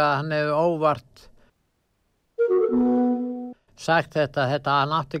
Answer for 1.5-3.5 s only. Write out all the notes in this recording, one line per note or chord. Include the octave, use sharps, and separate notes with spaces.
A#4
F#4
A4
B3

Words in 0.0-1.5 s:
að hann hefði óvart